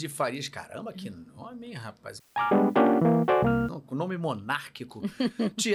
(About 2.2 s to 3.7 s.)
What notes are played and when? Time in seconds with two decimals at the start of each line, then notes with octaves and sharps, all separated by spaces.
2.36 G#5 A#5 D6 F6
2.51 G3 G#3 B3 D4
2.76 A#3 C#4 D4 F4 G4 F#5
3.01 E3 A#3
3.28 F#4 A4 C5 D5 G#5
3.42 C2 A#3 F6